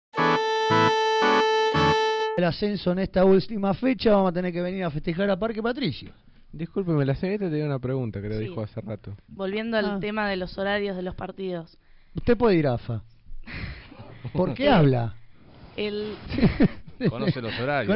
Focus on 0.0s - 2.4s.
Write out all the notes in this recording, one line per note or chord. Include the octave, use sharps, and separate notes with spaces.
E3 B3 D4 G#4 A4 C#5
A2 E3 B3 E4 B4
G#3 B3 D4 F#4 C#5
E2 D3 A3 C#4 A4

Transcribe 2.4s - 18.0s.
el ascenso en esta última fecha, vamos a tener que venir a festejar a Parque Patricio. Discúlpeme, la señorita tenía una pregunta que le Sí. dijo hace rato. Volviendo al Ah. tema de los horarios de los partidos. Usted puede ir, AFA. ¿Por qué habla? El, Conoce los horarios.